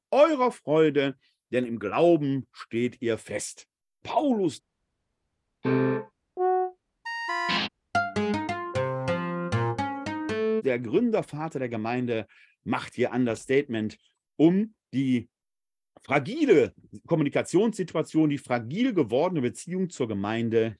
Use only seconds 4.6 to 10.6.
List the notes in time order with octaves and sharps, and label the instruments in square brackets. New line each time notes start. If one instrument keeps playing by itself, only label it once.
[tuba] C3 [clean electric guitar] G#3 A4 C5
[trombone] F#4
[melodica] A#5
F4 B5
[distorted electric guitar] F2 G#2
[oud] F5
G#3
D#4
F4
C3
F3
A#2
C#4
D#4
A3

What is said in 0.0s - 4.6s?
eurer Freude, denn im Glauben steht ihr fest. Paulus,